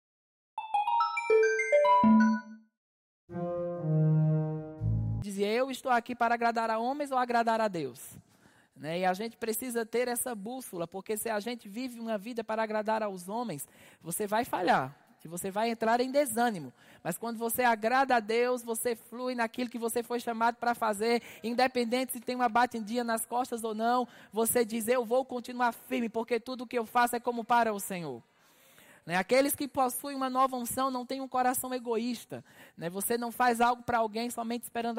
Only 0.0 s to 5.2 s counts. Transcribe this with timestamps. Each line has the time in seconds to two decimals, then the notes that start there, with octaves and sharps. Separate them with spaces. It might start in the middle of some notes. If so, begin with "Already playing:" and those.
0.58 A5
0.74 G#5
0.87 A#5
1.00 E6
1.17 D7
1.30 A4
1.43 G6
1.59 C7
1.72 D5
1.84 B5
2.04 A3
2.20 F#6
3.29 F3
3.76 D#3
4.80 A1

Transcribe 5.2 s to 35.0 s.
dizia: Eu estou aqui para agradar a homens ou agradar a Deus. Né? E a gente precisa ter essa bússola, porque se a gente vive uma vida para agradar aos homens, você vai falhar que você vai entrar em desânimo. Mas quando você agrada a Deus, você flui naquilo que você foi chamado para fazer, independente se tem uma batidinha nas costas ou não, você diz: Eu vou continuar firme, porque tudo o que eu faço é como para o Senhor. Né? Aqueles que possuem uma nova unção não têm um coração egoísta. Né? Você não faz algo para alguém somente esperando